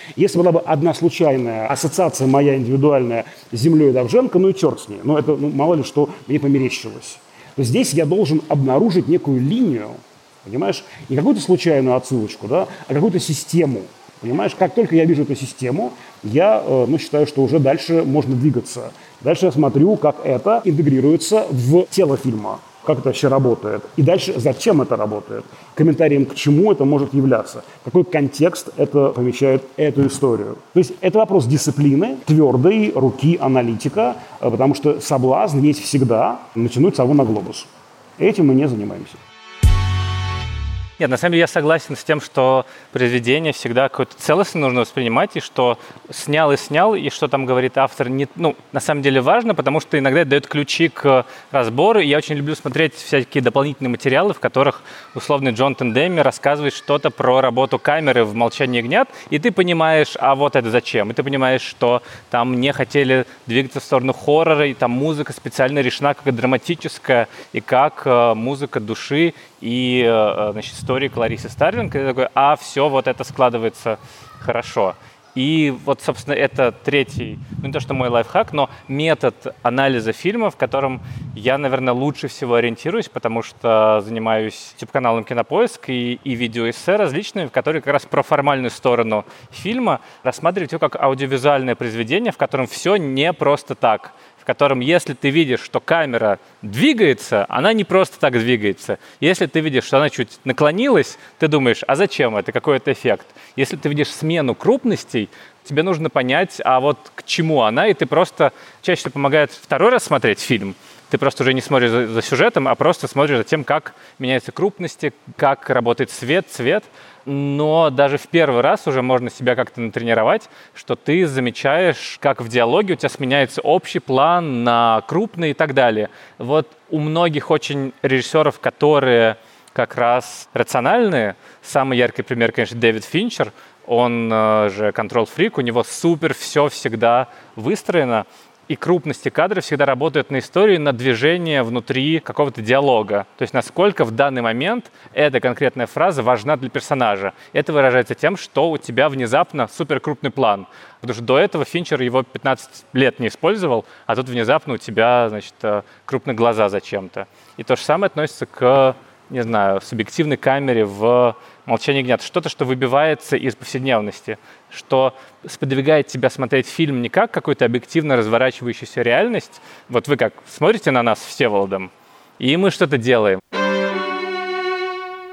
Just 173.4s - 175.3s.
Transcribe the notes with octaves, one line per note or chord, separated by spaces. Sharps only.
G3 D4 C5
F#4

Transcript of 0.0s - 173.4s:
Если была бы одна случайная ассоциация моя индивидуальная с землей Давженко, ну и черт с ней. Но это ну, мало ли что мне померещилось то здесь я должен обнаружить некую линию, понимаешь, не какую-то случайную отсылочку, да, а какую-то систему. Понимаешь, как только я вижу эту систему, я э, ну, считаю, что уже дальше можно двигаться. Дальше я смотрю, как это интегрируется в тело фильма как это вообще работает. И дальше, зачем это работает. Комментарием к чему это может являться. Какой контекст это помещает эту историю. То есть это вопрос дисциплины, твердой руки аналитика, э, потому что соблазн есть всегда натянуть сову на глобус. Этим мы не занимаемся. Нет, на самом деле я согласен с тем, что произведение всегда какое-то целостное нужно воспринимать, и что снял и снял, и что там говорит автор, не, ну, на самом деле важно, потому что иногда это дает ключи к разбору. И я очень люблю смотреть всякие дополнительные материалы, в которых условный Джон Тендеми рассказывает что-то про работу камеры в «Молчании ягнят», и ты понимаешь, а вот это зачем? И ты понимаешь, что там не хотели двигаться в сторону хоррора, и там музыка специально решена как драматическая, и как э, музыка души, и, э, значит, истории Кларисы Старлинг, и такой, а, все, вот это складывается хорошо. И вот, собственно, это третий, ну не то, что мой лайфхак, но метод анализа фильма, в котором я, наверное, лучше всего ориентируюсь, потому что занимаюсь YouTube-каналом Кинопоиск и, и видеоэссе различными, в которые как раз про формальную сторону фильма рассматривать его как аудиовизуальное произведение, в котором все не просто так в котором, если ты видишь, что камера двигается, она не просто так двигается. Если ты видишь, что она чуть наклонилась, ты думаешь, а зачем это, какой это эффект? Если ты видишь смену крупностей, тебе нужно понять, а вот к чему она, и ты просто чаще помогает второй раз смотреть фильм, ты просто уже не смотришь за, за сюжетом, а просто смотришь за тем, как меняются крупности, как работает свет, цвет но даже в первый раз уже можно себя как-то натренировать, что ты замечаешь, как в диалоге у тебя сменяется общий план на крупный и так далее. Вот у многих очень режиссеров, которые как раз рациональные, самый яркий пример, конечно, Дэвид Финчер, он э, же контрол-фрик, у него супер все всегда выстроено, и крупности кадра всегда работают на истории, на движение внутри какого-то диалога. То есть насколько в данный момент эта конкретная фраза важна для персонажа. Это выражается тем, что у тебя внезапно супер крупный план. Потому что до этого Финчер его 15 лет не использовал, а тут внезапно у тебя, значит, э, крупные глаза зачем-то. И то же самое относится к не знаю, субъективной камере в «Молчании гнят». Что-то, что выбивается из повседневности, что сподвигает тебя смотреть фильм не как какую-то объективно разворачивающуюся реальность. Вот вы как смотрите на нас все Володом, и мы что-то делаем.